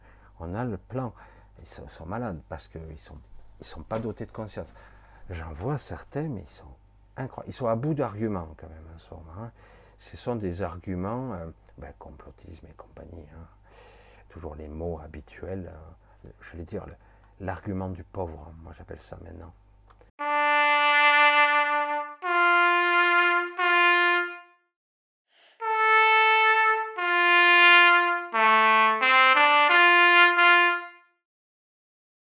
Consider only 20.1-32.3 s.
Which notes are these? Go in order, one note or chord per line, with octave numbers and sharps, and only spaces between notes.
D4
F4
F4
A4
F4
A3
C4
D4
F4
F4